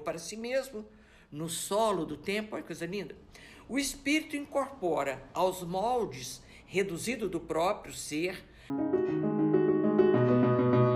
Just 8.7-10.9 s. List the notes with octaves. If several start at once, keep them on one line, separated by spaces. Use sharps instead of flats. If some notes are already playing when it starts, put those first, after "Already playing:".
Already playing: C#3
D#4
F#4
D#3
G#3
D#3
F#4
F#4
G#3
F#4
B2
B3
B2
B2
B2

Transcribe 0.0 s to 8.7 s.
para si mesmo no solo do tempo, olha que coisa linda. O espírito incorpora aos moldes reduzido do próprio ser